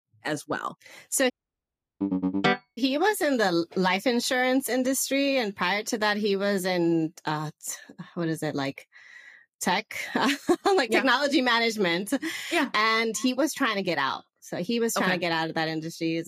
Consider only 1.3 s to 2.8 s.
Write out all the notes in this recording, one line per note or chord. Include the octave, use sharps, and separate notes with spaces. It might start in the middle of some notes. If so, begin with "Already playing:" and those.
G2
F#2
F#2
G2
G3 B3